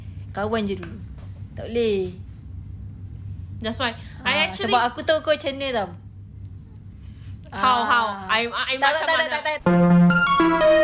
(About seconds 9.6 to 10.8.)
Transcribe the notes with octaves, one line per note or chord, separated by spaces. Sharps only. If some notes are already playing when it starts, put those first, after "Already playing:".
F3
F3
F6
C#6
E4
D#5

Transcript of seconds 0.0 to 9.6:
kawan je dulu. Tak boleh. that's why i Ah, actually sebab aku tahu kau macam mana tau. how how Ah. i i tak, tak, macam tak, tak, mana? tak, tak,